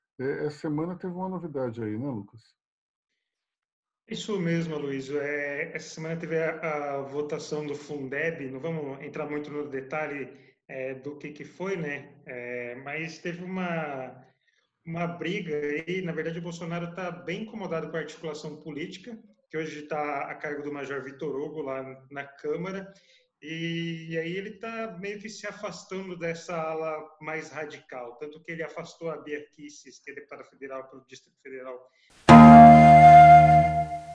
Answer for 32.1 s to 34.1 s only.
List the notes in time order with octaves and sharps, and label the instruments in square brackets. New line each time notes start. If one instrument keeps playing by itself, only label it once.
[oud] D#2 [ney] F5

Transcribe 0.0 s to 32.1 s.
É, essa semana teve uma novidade aí, né, Lucas? Isso mesmo, Luiz. É, essa semana teve a, a, votação do Fundeb. Não vamos entrar muito no detalhe é, do que, que foi, né? É, mas teve uma uma briga aí. Na verdade, o Bolsonaro está bem incomodado com a articulação política, que hoje está a cargo do Major Vitor Hugo lá na Câmara. E, aí ele está meio que se afastando dessa ala mais radical, tanto que ele afastou a Bia Kicis, que é deputada federal para o Distrito Federal,